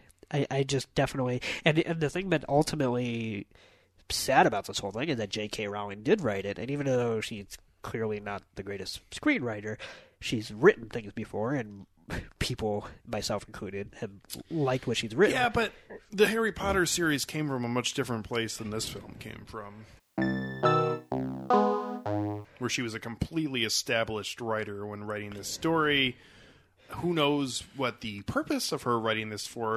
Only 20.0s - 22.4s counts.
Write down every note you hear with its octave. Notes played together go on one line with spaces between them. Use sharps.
C2 A6
B2 D#3 E6 A6
C2
G#3 B3
G#2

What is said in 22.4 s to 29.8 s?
where she was a completely established writer when writing this story. Who knows what the purpose of her writing this for?